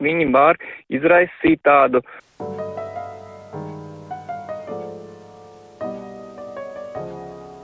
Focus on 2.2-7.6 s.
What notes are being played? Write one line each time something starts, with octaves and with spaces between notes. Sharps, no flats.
G2 D3 F#3 A3
D#5
E5
F5
G2 D#3 G#3
F#5
F5
D#5
G#2 F3 A3 D5
C2 B2 G3 D#5
D5
C#5
D5
D2 C#3 F3 D#5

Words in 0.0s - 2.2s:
viņi var izraisīt tādu